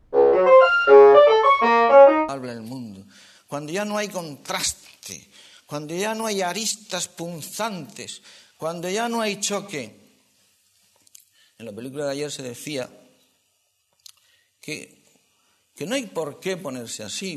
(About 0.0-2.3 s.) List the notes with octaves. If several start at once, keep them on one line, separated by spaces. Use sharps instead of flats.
C#2
F#3
C5
F6
C#3
D5
A4
C#6
A#3
C#4
D#4